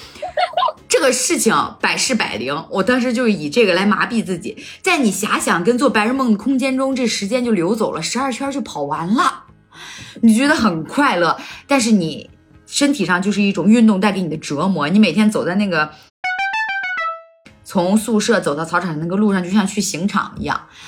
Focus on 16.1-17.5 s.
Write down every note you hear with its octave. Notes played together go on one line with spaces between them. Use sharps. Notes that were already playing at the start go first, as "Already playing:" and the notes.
F#5
G5
A5
G5
F#5
E5